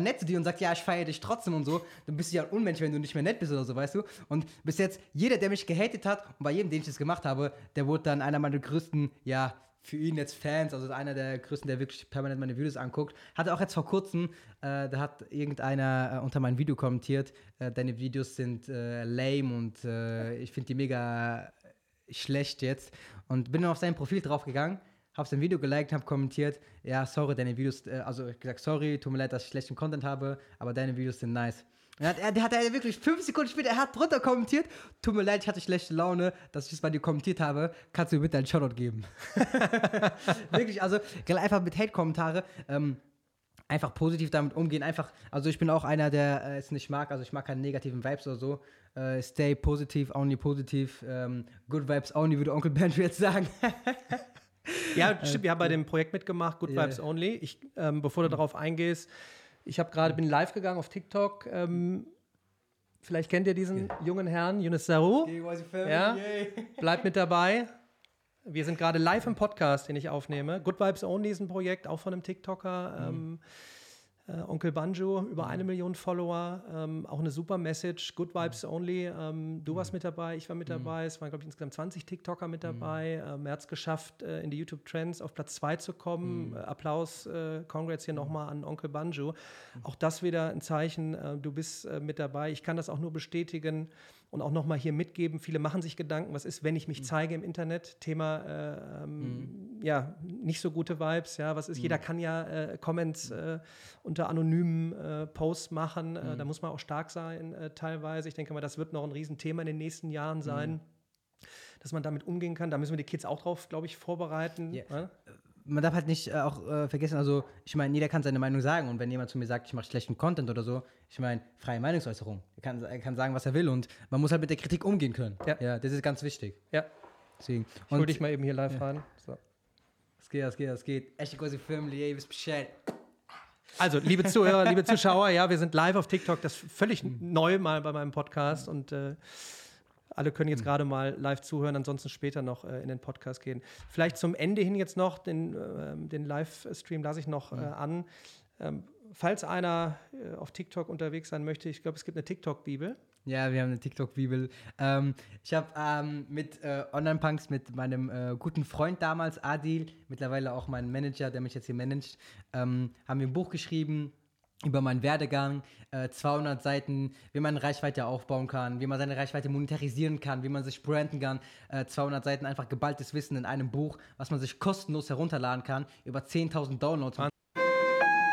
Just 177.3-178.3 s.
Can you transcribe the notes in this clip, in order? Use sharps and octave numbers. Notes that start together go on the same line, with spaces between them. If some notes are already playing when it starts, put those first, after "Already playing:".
C5
G#5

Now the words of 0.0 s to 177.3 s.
nett zu dir und sagt, ja, ich feiere dich trotzdem und so. Dann bist du ja ein Unmensch, wenn du nicht mehr nett bist oder so, weißt du? Und bis jetzt, jeder, der mich gehatet hat und bei jedem, den ich das gemacht habe, der wurde dann einer meiner größten, ja, für ihn jetzt Fans, also einer der größten, der wirklich permanent meine Videos anguckt. Hatte auch jetzt vor kurzem, äh, da hat irgendeiner äh, unter mein Video kommentiert, äh, deine Videos sind äh, lame und äh, ich finde die mega schlecht jetzt. Und bin dann auf sein Profil draufgegangen, habe sein Video geliked, habe kommentiert, ja, sorry, deine Videos, äh, also ich gesagt, sorry, tut mir leid, dass ich schlechten Content habe, aber deine Videos sind nice. Er hat, er, hat er wirklich fünf Sekunden später, er hat drunter kommentiert. Tut mir leid, ich hatte schlechte Laune, dass ich es bei dir kommentiert habe. Kannst du mir bitte einen Shoutout geben? wirklich, also einfach mit Hate-Kommentare. Ähm, einfach positiv damit umgehen. Einfach, also ich bin auch einer, der äh, es nicht mag. Also ich mag keine negativen Vibes oder so. Äh, stay positiv, only positiv. Ähm, good Vibes only, würde Onkel Benji jetzt sagen. ja, stimmt. Wir haben bei dem Projekt mitgemacht, Good Vibes yeah. Only. Ich, ähm, bevor du darauf eingehst, ich habe gerade, bin live gegangen auf TikTok. Ähm, Vielleicht kennt ihr diesen jungen Herrn, Yunus Saru. Ja, bleibt mit dabei. Wir sind gerade live im Podcast, den ich aufnehme. Good Vibes Only ist ein Projekt, auch von einem TikToker. Mhm. Ähm, äh, Onkel Banjo, über eine Million Follower, ähm, auch eine super Message, Good Vibes Only. Ähm, du warst mit dabei, ich war mit dabei, es waren, glaube ich, insgesamt 20 TikToker mit dabei. Ähm, er hat es geschafft, äh, in die YouTube Trends auf Platz 2 zu kommen. Äh, Applaus, äh, Congrats hier nochmal an Onkel Banjo. Auch das wieder ein Zeichen, äh, du bist äh, mit dabei. Ich kann das auch nur bestätigen und auch nochmal hier mitgeben. Viele machen sich Gedanken, was ist, wenn ich mich zeige im Internet? Thema, äh, ähm, mhm. ja, nicht so gute Vibes, ja, was ist, mhm. jeder kann ja äh, Comments äh, unter anonymen äh, Posts machen, äh, mhm. da muss man auch stark sein äh, teilweise. Ich denke mal, das wird noch ein Riesenthema in den nächsten Jahren sein mhm. dass man damit umgehen kann. Da müssen wir die Kids auch drauf, glaube ich, vorbereiten. Yeah. Ja? Man darf halt nicht äh, auch äh, vergessen, also ich meine, jeder kann seine Meinung sagen und wenn jemand zu mir sagt, ich mache schlechten Content oder so, ich meine, freie Meinungsäußerung. Er kann, er kann sagen, was er will und man muss halt mit der Kritik umgehen können. Ja, ja das ist ganz wichtig. Ja. Deswegen. Ich hol dich mal eben hier live ja. rein. So. Es geht, es geht, es geht. Echte große Family, ey, wisst Bescheid. Also, liebe Zuhörer, liebe Zuschauer, ja, wir sind live auf TikTok, das ist völlig neu mal bei meinem Podcast und äh, alle können jetzt mhm. gerade mal live zuhören, ansonsten später noch äh, in den Podcast gehen. Vielleicht zum Ende hin jetzt noch, den, äh, den Livestream lasse ich noch äh, mhm. an. Ähm, falls einer äh, auf TikTok unterwegs sein möchte, ich glaube, es gibt eine TikTok-Bibel. Ja, wir haben eine TikTok-Bibel. Ähm, ich habe ähm, mit äh, Online-Punks, mit meinem äh, guten Freund damals, Adil, mittlerweile auch mein Manager, der mich jetzt hier managt, ähm, haben wir ein Buch geschrieben, über meinen Werdegang, äh, 200 Seiten, wie man Reichweite aufbauen kann, wie man seine Reichweite monetarisieren kann, wie man sich branden kann, äh, 200 Seiten einfach geballtes Wissen in einem Buch, was man sich kostenlos herunterladen kann, über 10.000 Downloads Wahnsinn.